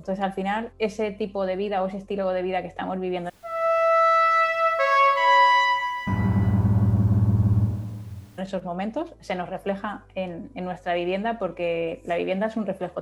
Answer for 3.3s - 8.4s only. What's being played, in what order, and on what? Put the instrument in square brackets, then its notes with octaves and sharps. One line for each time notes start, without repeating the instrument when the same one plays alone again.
[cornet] E5
C#5
B5
[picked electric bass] F#2 A2 G3